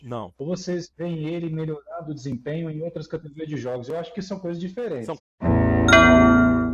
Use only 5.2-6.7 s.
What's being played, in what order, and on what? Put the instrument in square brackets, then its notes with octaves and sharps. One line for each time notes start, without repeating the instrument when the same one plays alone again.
[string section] A1 E2
[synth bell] B3 F6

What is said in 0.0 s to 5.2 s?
não. Ou vocês veem ele melhorando o desempenho em outras categorias de jogos? Eu acho que são coisas diferentes. São né?